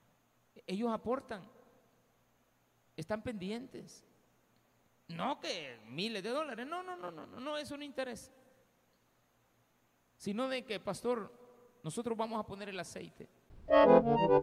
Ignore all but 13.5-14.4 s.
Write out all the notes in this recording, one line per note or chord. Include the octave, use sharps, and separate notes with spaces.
D4 C#5 D#5 E5
F3 A3 C4 G#4 B4
D3 A#3
E3 G3 A#5
D3 D4 G4 B4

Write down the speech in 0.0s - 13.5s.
Ellos aportan, están pendientes. No que miles de dólares, no, no, no, no, no, eso no interesa. Sino de que, pastor, nosotros vamos a poner el aceite.